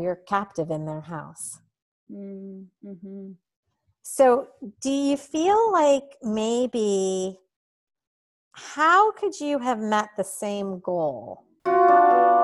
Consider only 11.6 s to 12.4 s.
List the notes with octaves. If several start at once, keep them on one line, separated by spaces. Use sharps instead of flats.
F4 F#4
D4
B3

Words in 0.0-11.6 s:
you're captive in their house. Mm-hmm. so do you feel like maybe how could you have met the same goal?